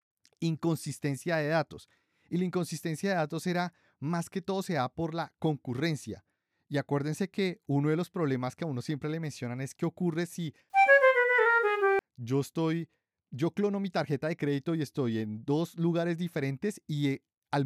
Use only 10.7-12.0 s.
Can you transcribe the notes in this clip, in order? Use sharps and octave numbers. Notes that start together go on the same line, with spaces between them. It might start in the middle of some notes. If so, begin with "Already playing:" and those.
G5
C#5
C5
B4
B4
A4
A#4
G#4
G4